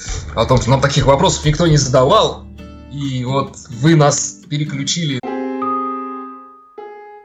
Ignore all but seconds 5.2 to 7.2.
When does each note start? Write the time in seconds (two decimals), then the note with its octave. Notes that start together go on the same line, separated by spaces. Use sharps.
5.23 C4 G4 G#4
5.62 D#6
6.78 G#4